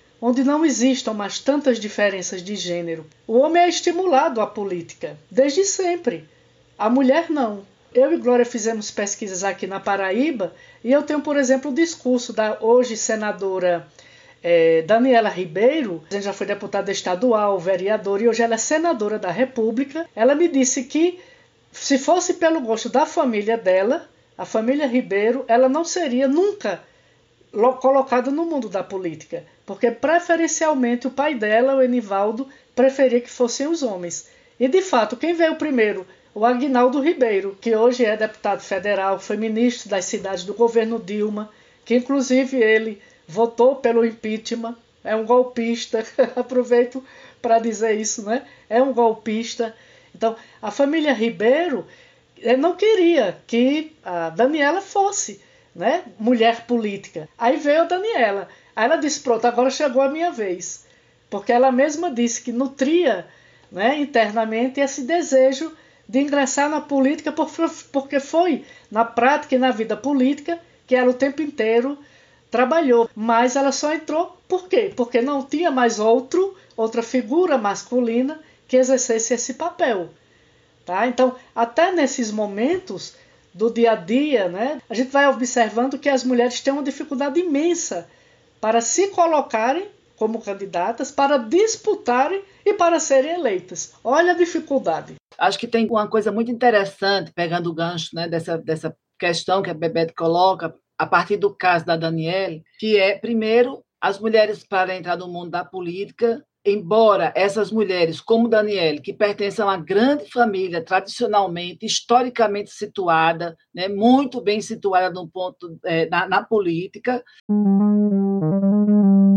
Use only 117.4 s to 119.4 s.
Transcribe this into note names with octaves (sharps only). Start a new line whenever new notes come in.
G#3
G3
G#3
G3
D#3
G3
G3
G#3
G#3
G3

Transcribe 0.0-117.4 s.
onde não existam mais tantas diferenças de gênero. O homem é estimulado à política, desde sempre. A mulher não. Eu e Glória fizemos pesquisas aqui na Paraíba e eu tenho, por exemplo, o discurso da hoje senadora é, Daniela Ribeiro, já foi deputada estadual, vereadora e hoje ela é senadora da República. Ela me disse que se fosse pelo gosto da família dela, a família Ribeiro, ela não seria nunca colocada no mundo da política, porque preferencialmente o pai dela, o Enivaldo, preferia que fossem os homens. E de fato, quem veio primeiro? O Agnaldo Ribeiro, que hoje é deputado federal, foi ministro das cidades do governo Dilma, que inclusive ele votou pelo impeachment, é um golpista, aproveito para dizer isso, né? É um golpista. Então, a família Ribeiro eh, não queria que a Daniela fosse né, mulher política. Aí veio a Daniela. Aí ela disse: Pronto, agora chegou a minha vez. Porque ela mesma disse que nutria né, internamente esse desejo de ingressar na política, porque foi na prática e na vida política que ela o tempo inteiro trabalhou. Mas ela só entrou por quê? Porque não tinha mais outro, outra figura masculina que exercesse esse papel. Tá? Então, até nesses momentos do dia a dia, né, a gente vai observando que as mulheres têm uma dificuldade imensa para se colocarem como candidatas, para disputarem e para serem eleitas. Olha a dificuldade. Acho que tem uma coisa muito interessante, pegando o gancho né, dessa, dessa questão que a Bebete coloca, a partir do caso da Daniele, que é, primeiro, as mulheres para entrar no mundo da política embora essas mulheres, como Daniele, que pertencem a uma grande família, tradicionalmente, historicamente situada, né, muito bem situada no ponto é, na, na, política,